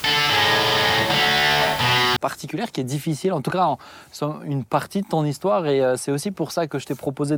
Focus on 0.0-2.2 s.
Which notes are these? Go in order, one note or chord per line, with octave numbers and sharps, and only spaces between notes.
D4 A4
A2 G#3
D3 A3
B2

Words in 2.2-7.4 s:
particulière, qui est difficile. En tout cas, en- une partie de ton histoire, et euh, c'est aussi pour ça que je t'ai proposé